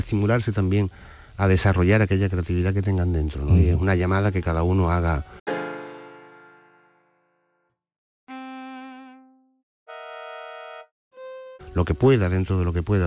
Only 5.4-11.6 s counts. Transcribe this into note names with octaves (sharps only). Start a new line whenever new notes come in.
B2 D3 F3 A3 F4 G#4
C4
A#4 D#5 E5 F#5
C5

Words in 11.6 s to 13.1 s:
lo que pueda dentro de lo que pueda